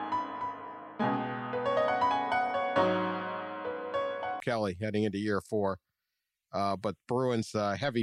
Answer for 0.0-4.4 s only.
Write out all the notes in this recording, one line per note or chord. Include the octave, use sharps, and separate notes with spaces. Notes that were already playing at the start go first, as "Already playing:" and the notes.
Already playing: G#1 G#2 G#5
B5
B5
C#2 B2 G#3 G#5
B4
C#5
D#5
F#5
B5
G#5
F#5
C#5
G#2 F#3 D#4 C#5
B4
C#5
F#5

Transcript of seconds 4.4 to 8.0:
Kelly heading into year four. Uh, but Bruins uh, heavy